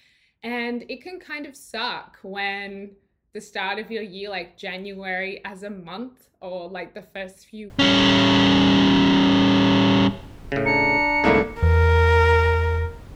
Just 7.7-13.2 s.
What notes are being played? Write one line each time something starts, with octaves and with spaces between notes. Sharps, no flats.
G3 C#4
A2 C#3
D4 A#5 C#7
C2 G#2 D3 A3 A#3 E4
E2 A#4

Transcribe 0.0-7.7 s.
And it can kind of suck when the start of your year, like January as a month, or like the first few